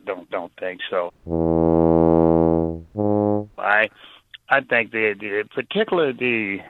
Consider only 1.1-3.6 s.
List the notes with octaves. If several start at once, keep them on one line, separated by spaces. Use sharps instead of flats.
E2
G#2